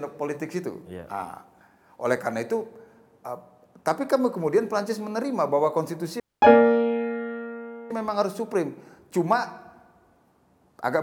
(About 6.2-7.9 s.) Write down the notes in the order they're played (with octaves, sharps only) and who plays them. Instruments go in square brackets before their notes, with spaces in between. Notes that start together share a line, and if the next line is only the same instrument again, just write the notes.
[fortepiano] A#3 D5 G#5